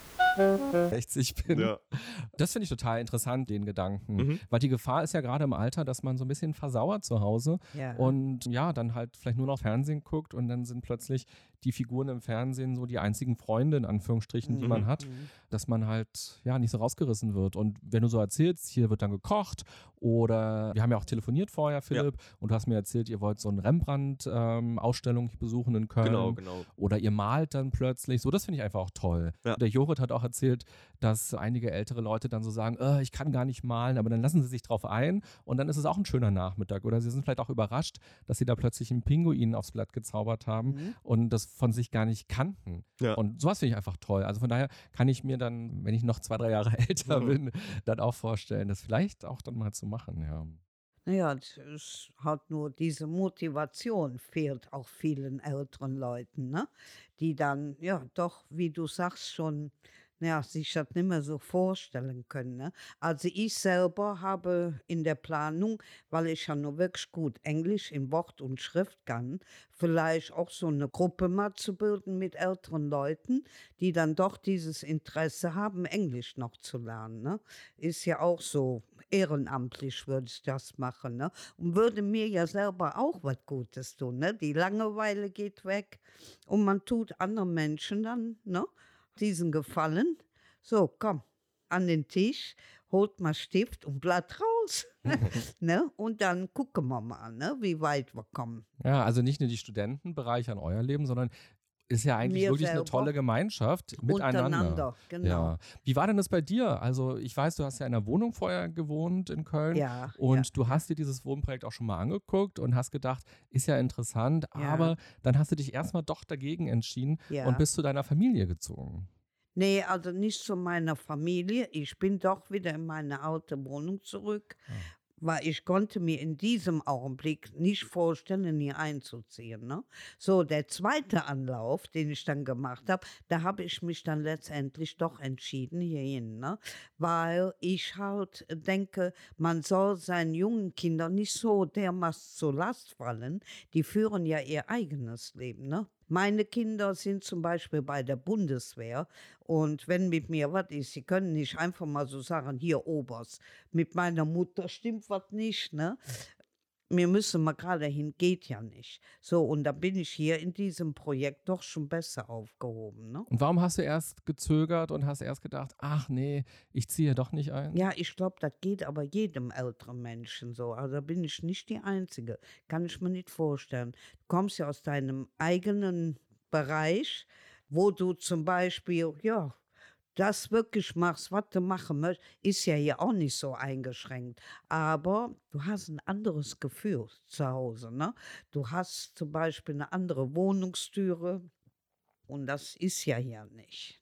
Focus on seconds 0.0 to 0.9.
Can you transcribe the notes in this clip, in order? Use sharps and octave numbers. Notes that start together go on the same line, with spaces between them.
F#5
G3
C#4
F3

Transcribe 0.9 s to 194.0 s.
60 bin. Ja. Das finde ich total interessant, den Gedanken. Mhm. Weil die Gefahr ist ja gerade im Alter, dass man so ein bisschen versauert zu Hause Ja. und ja, dann halt vielleicht nur noch Fernsehen guckt und dann sind plötzlich die Figuren im Fernsehen so die einzigen Freunde, in Anführungsstrichen, die man Mhm. hat, dass man halt ja nicht so rausgerissen wird. Und wenn du so erzählst, hier wird dann gekocht oder wir haben ja auch telefoniert vorher, Philipp, und du hast mir erzählt, ihr wollt so eine Rembrandt-Ausstellung besuchen in Köln. Genau, genau. Oder ihr malt dann plötzlich. So, das finde ich einfach auch toll. Ja. Der Jorit hat auch erzählt, dass einige ältere Leute dann so sagen, äh, ich kann gar nicht malen, aber dann lassen sie sich drauf ein und dann ist es auch ein schöner Nachmittag. Oder sie sind vielleicht auch überrascht, dass sie da plötzlich einen Pinguin aufs Blatt gezaubert haben Mhm. und das von sich gar nicht kannten. Ja. Und sowas finde ich einfach toll. Also von daher kann ich mir dann, wenn ich noch zwei, drei Jahre älter Mhm. bin, dann auch vorstellen, das vielleicht auch dann mal zu machen, ja. Naja, es halt nur diese Motivation fehlt auch vielen älteren Leuten, ne? die dann, ja, doch, wie du sagst, schon ja, sich das nicht mehr so vorstellen können. Ne? Also ich selber habe in der Planung, weil ich ja nur wirklich gut Englisch in Wort und Schrift kann, vielleicht auch so eine Gruppe mal zu bilden mit älteren Leuten, die dann doch dieses Interesse haben, Englisch noch zu lernen. Ne? Ist ja auch so ehrenamtlich würde ich das machen. Ne? Und würde mir ja selber auch was Gutes tun. Ne? Die Langeweile geht weg und man tut anderen Menschen dann ne, diesen Gefallen. So, komm, an den Tisch, holt mal Stift und Blatt raus. ne? Und dann gucken wir mal, ne, wie weit wir kommen. Ja, also nicht nur die Studenten bereichern euer Leben, sondern ist ja eigentlich Mir wirklich eine tolle Gemeinschaft miteinander. Genau. Ja. Wie war denn das bei dir? Also ich weiß, du hast ja in einer Wohnung vorher gewohnt in Köln. Ja, Und ja. du hast dir dieses Wohnprojekt auch schon mal angeguckt und hast gedacht, ist ja interessant, Ja. aber dann hast du dich erstmal doch dagegen entschieden und bist zu deiner Familie gezogen. Nee, also nicht zu meiner Familie. Ich bin doch wieder in meine alte Wohnung zurück, weil ich konnte mir in diesem Augenblick nicht vorstellen, hier einzuziehen. Ne? So, der zweite Anlauf, den ich dann gemacht habe, da habe ich mich dann letztendlich doch entschieden hierhin, ne? weil ich halt denke, man soll seinen jungen Kindern nicht so dermaßen zur Last fallen. Die führen ja ihr eigenes Leben. Ne? Meine Kinder sind zum Beispiel bei der Bundeswehr und wenn mit mir was ist, sie können nicht einfach mal so sagen, hier Oberst, mit meiner Mutter stimmt was nicht, ne? Wir müssen mal gerade hin, geht ja nicht. So, und da bin ich hier in diesem Projekt doch schon besser aufgehoben, ne? Und warum hast du erst gezögert und hast erst gedacht, ach nee, ich ziehe doch nicht ein? Ja, ich glaube, das geht aber jedem älteren Menschen so. Also da bin ich nicht die Einzige. Kann ich mir nicht vorstellen. Du kommst ja aus deinem eigenen Bereich, wo du zum Beispiel, ja, das wirklich machst, was du machen möchtest, ist ja hier auch nicht so eingeschränkt. Aber du hast ein anderes Gefühl zu Hause. Ne? Du hast zum Beispiel eine andere Wohnungstüre. Und das ist ja hier nicht.